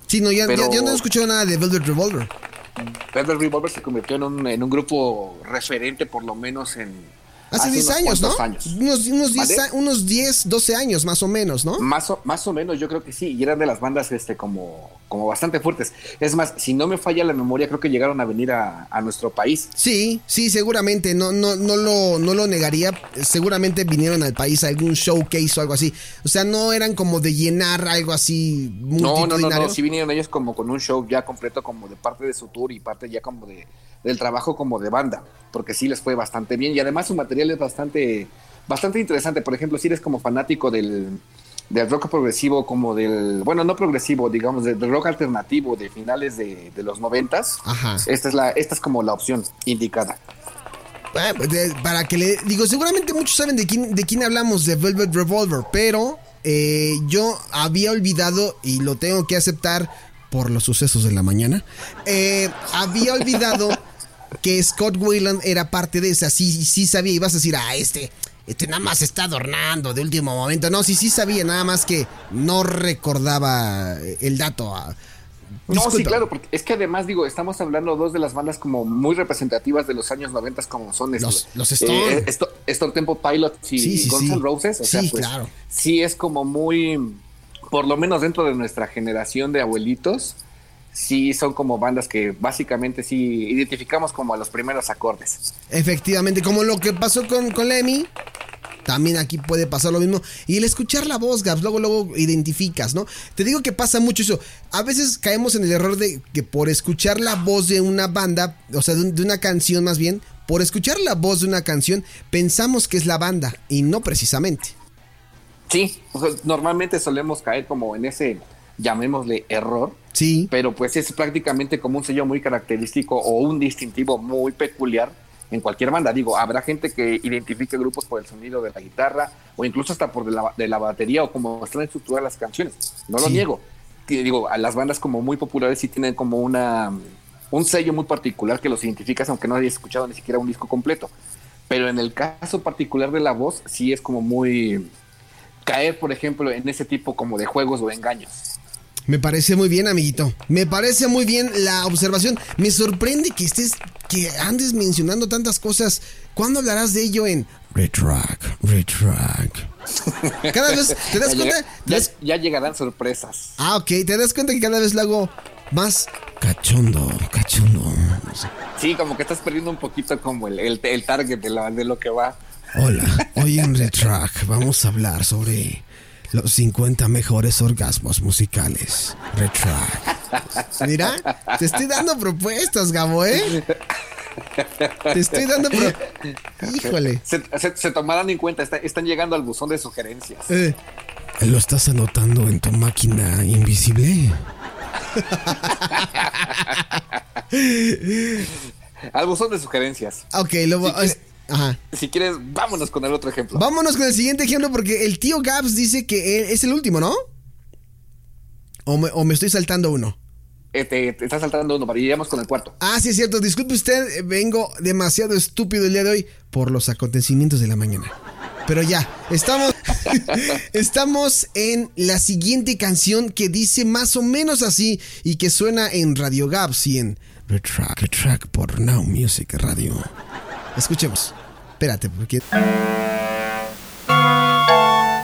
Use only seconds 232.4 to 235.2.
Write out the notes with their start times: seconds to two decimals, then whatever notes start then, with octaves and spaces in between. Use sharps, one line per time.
232.52 A2 F#3 G#3
234.09 D3 B3 F5 C#6
234.68 A3 B4 E5 F#5 G#5 A5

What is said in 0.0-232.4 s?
Sí, no, ya, no he escuchado nada de Velvet Revolver. Velvet Revolver se convirtió en un, en un grupo referente por lo menos en, Hace 10 años, ¿no? Unos, unos, 10, unos 10, 12 años más o menos, ¿no? Más o, más o menos, yo creo que sí. Y eran de las bandas este, como, como bastante fuertes. Es más, si no me falla la memoria, creo que llegaron a venir a, nuestro país. Sí, sí, seguramente. No, no, no, lo, no lo negaría. Seguramente vinieron al país a algún showcase o algo así. O sea, no eran como de llenar algo así. No, no, no, no. Sí vinieron ellos como con un show ya completo, como de parte de su tour y parte ya como de del trabajo como de banda, porque sí les fue bastante bien y además su material es bastante, bastante interesante. Por ejemplo, si eres como fanático del, del rock progresivo, como del, bueno, no progresivo, digamos, del, rock alternativo de finales de, los noventas, esta es la, esta es como la opción indicada. Pues, para que le digo, seguramente muchos saben de quién, de quién hablamos, de Velvet Revolver, pero eh, yo había olvidado y lo tengo que aceptar por los sucesos de la mañana. Eh, había olvidado que Scott Wayland era parte de esa. Sí, sí sabía, ibas a decir, ah, este, este nada más está adornando de último momento. No, sí, sí sabía, nada más que no recordaba el dato. ah. No, sí, claro, porque es que además, digo, estamos hablando dos de las bandas como muy representativas de los años 90 como son estos, Los- los Stone. eh, Stone Temple Pilots y Sí, sí, Guns sí. N' Roses. O sea, pues, claro. Sí, es como muy, por lo menos dentro de nuestra generación de abuelitos, sí son como bandas que básicamente sí identificamos como a los primeros acordes. Efectivamente, como lo que pasó con, con Lemmy. También aquí puede pasar lo mismo. Y el escuchar la voz, Gabs, luego, luego identificas, ¿no? Te digo que pasa mucho eso. A veces caemos en el error de que por escuchar la voz de una banda, o sea, de, de una canción más bien, por escuchar la voz de una canción, pensamos que es la banda y no precisamente. Sí, normalmente solemos caer como en ese, llamémosle, error. Sí, pero pues es prácticamente como un sello muy característico o un distintivo muy peculiar en cualquier banda. Digo, habrá gente que identifique grupos por el sonido de la guitarra o incluso hasta por de la, de la batería o como están estructuradas las canciones. No lo niego. Digo, a las bandas como muy populares sí tienen como una un sello muy particular que los identificas aunque no hayas escuchado ni siquiera un disco completo. Pero en el caso particular de la voz sí es como muy caer, por ejemplo, en ese tipo como de juegos o engaños. Me parece muy bien, amiguito. Me parece muy bien la observación. Me sorprende que estés, que andes mencionando tantas cosas. ¿Cuándo hablarás de ello en Retrack, Retrack? Cada vez, ¿te das Ya, cuenta? llega- ¿Te ya- llegarán sorpresas. Ah, ok, te das cuenta que cada vez lo hago más cachondo, cachondo. Sí, como que estás perdiendo un poquito como el, el, el target de, la- de lo que va. Hola, hoy en Retrack vamos a hablar sobre los 50 mejores orgasmos musicales. Retrack. Mira, te estoy dando propuestas, Gabo, ¿eh? Te estoy dando pro... Híjole. Se, se- se tomarán en cuenta, está- están llegando al buzón de sugerencias. Eh, ¿Lo estás anotando en tu máquina invisible? Al buzón de sugerencias. Ok, lo voy... Si Ajá. Si quieres, vámonos con el otro ejemplo. Vámonos con el siguiente ejemplo porque el tío Gabs dice que es el último, ¿no? O me, o me estoy saltando uno. Eh, te, está saltando uno, para iríamos con el cuarto. Ah, sí es cierto. Disculpe usted, eh, vengo demasiado estúpido el día de hoy por los acontecimientos de la mañana. Pero ya, estamos, estamos en la siguiente canción que dice más o menos así y que suena en Radio Gabs y en Retrack, Retrack por Now Music Radio. Escuchemos. Espérate, porque